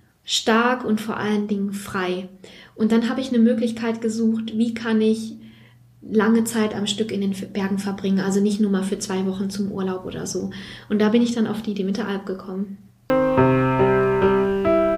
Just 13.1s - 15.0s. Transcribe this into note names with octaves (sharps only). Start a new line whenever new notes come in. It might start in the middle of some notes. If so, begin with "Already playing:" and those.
Already playing: D#3 C4
C3
G3
G3
E4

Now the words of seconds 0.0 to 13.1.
stark und vor allen Dingen frei. Und dann habe ich eine Möglichkeit gesucht, wie kann ich lange Zeit am Stück in den Bergen verbringen, also nicht nur mal für zwei Wochen zum Urlaub oder so. Und da bin ich dann auf die Demeter-Alp gekommen.